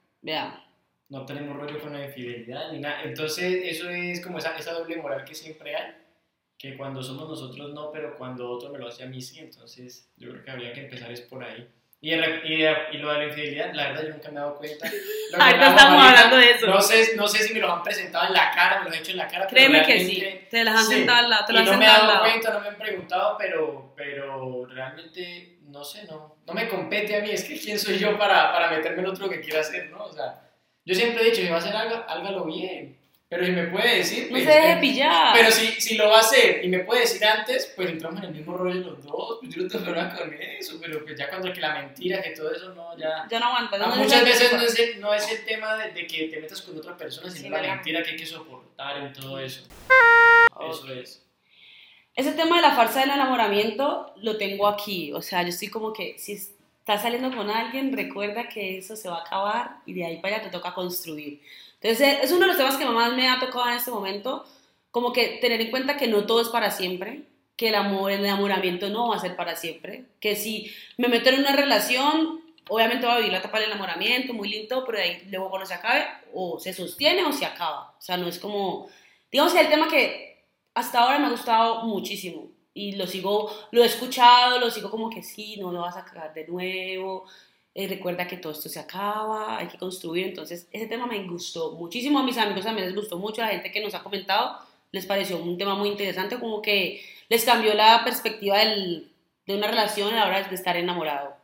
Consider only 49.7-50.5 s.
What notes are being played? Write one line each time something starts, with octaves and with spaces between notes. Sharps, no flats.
C5
A#4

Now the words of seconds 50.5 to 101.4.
Ok. eso es. Ese tema de la farsa del enamoramiento lo tengo aquí. O sea, yo estoy como que, si es- estás saliendo con alguien, recuerda que eso se va a acabar y de ahí para allá te toca construir. Entonces, eh, es uno de los temas que más me ha tocado en este momento, como que tener en cuenta que no todo es para siempre, que el amor, el enamoramiento no va a ser para siempre, que si me meto en una relación, obviamente va a vivir la etapa del enamoramiento, muy lindo, pero de ahí luego cuando se acabe, o se sostiene o se acaba. O sea, no es como, digamos el tema que hasta ahora me ha gustado muchísimo y lo sigo, lo he escuchado, lo sigo como que sí, no lo vas a cagar de nuevo, eh, recuerda que todo esto se acaba, hay que construir, entonces ese tema me gustó muchísimo, a mis amigos también les gustó mucho, a la gente que nos ha comentado les pareció un tema muy interesante, como que les cambió la perspectiva del, de una relación a la hora de estar enamorado.